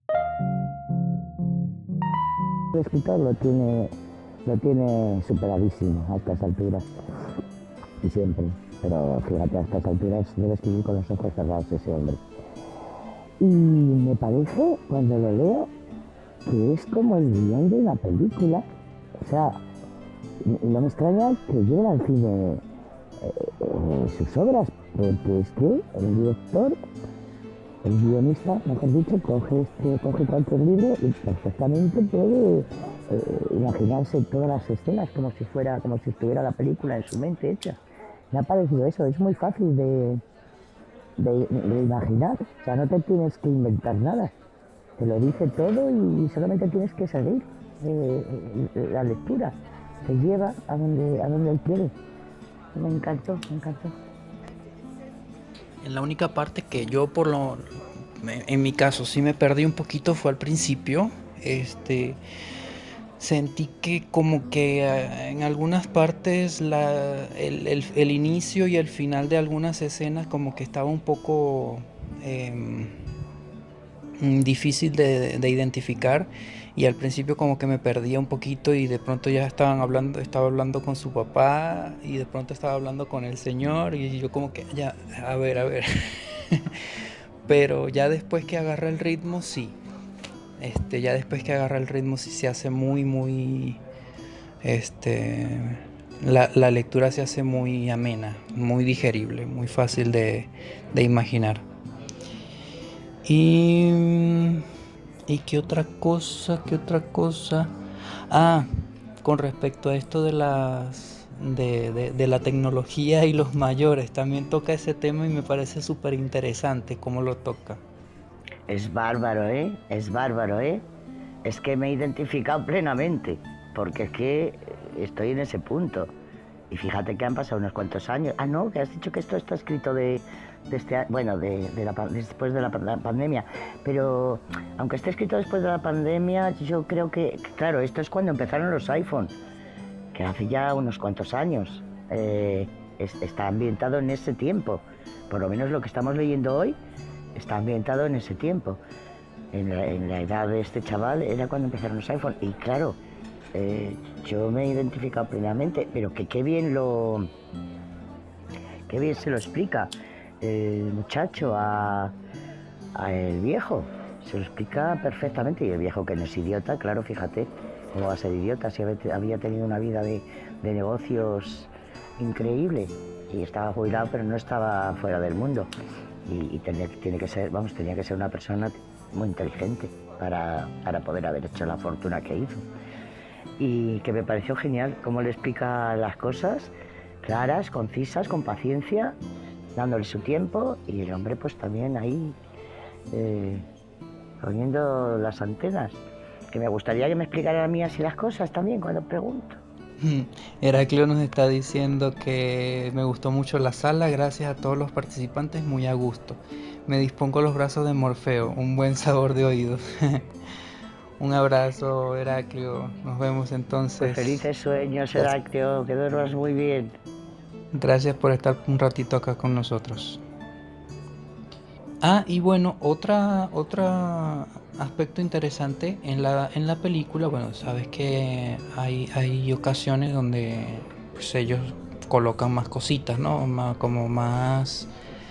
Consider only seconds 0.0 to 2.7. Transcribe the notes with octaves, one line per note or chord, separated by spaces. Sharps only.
D#5
D#2 F5
C#3 F#3
C#2
C#3 F3
D#2
C#3 F3
G#2
D#3 F#3
A#5
D#2 B5
D#3 F#3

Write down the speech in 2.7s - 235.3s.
de escritor lo tiene lo tiene superadísimo a estas alturas. Y siempre. Pero fíjate, a estas alturas debe escribir con los ojos cerrados ese hombre. Y me parece, cuando lo leo, que es como el guion de una película. O sea, no me extraña que lleguen al cine eh, eh, sus obras, porque es que el director, el guionista, mejor dicho, coge, este, coge cualquier libro y perfectamente puede eh, imaginarse todas las escenas como si fuera, como si estuviera la película en su mente hecha. Me ha parecido eso, es muy fácil de, de, imaginar, o sea, no te tienes que inventar nada, te lo dice todo y solamente tienes que seguir eh, la lectura, te lleva a donde, a donde él. Me encantó, me encantó. En la única parte que yo por lo en mi caso sí me perdí un poquito fue al principio, este sentí que como que eh, en algunas partes el, inicio y el final de algunas escenas como que estaba un poco em, difícil de, identificar y al principio como que me perdía un poquito y de pronto ya estaban hablando, estaba hablando con su papá y de pronto estaba hablando con el señor y yo como que ya, a ver, a ver. Pero ya después que agarra el ritmo, sí, este, ya después que agarra el ritmo se hace muy, muy, este, la, lectura se hace muy amena, muy digerible, muy fácil de, imaginar. Y, y qué otra cosa, qué otra cosa. Ah, con respecto a esto de las de, de, la tecnología y los mayores, también toca ese tema y me parece súper interesante cómo lo toca. Es bárbaro, ¿eh? Es bárbaro, ¿eh? Es que me he identificado plenamente, porque es que estoy en ese punto. Y fíjate que han pasado unos cuantos años. Ah, no, que has dicho que esto está escrito de, este, bueno, de, la, después de la, pandemia. Pero aunque esté escrito después de la pandemia, yo creo que, claro, esto es cuando empezaron los iPhones, que hace ya unos cuantos años. Eh, está ambientado en ese tiempo. Por lo menos lo que estamos leyendo hoy está ambientado en ese tiempo. En la, edad de este chaval era cuando empezaron los iPhones. Y claro, eh, yo me he identificado plenamente, pero que qué bien lo. qué bien se lo explica. el muchacho a, a el viejo. Se lo explica perfectamente y el viejo que no es idiota, claro, fíjate, ¿cómo va a ser idiota si había tenido una vida de, de negocios increíble y estaba jubilado pero no estaba fuera del mundo y, tenía, tiene que ser, vamos, tenía que ser una persona muy inteligente para, para poder haber hecho la fortuna que hizo. Y que me pareció genial cómo le explica las cosas claras, concisas, con paciencia, dándole su tiempo y el hombre pues también ahí eh, poniendo las antenas. Que me gustaría que me explicara a mí así las cosas también cuando pregunto. Heraclio nos está diciendo que me gustó mucho la sala, gracias a todos los participantes, muy a gusto. Me dispongo los brazos de Morfeo, un buen sabor de oídos. un abrazo, Heraclio. Nos vemos entonces. Pues felices sueños, Heraclio. Que duermas muy bien. Gracias por estar un ratito acá con nosotros. Ah, y bueno, otra, otra aspecto interesante en la, en la película, bueno, sabes que hay, hay ocasiones donde pues, ellos colocan más cositas, ¿no? como más...